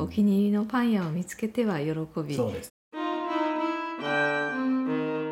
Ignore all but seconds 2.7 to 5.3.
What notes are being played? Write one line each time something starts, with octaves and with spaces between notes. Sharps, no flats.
D#4 F4
D#4 E4
E4
D3 G5
C4
D#3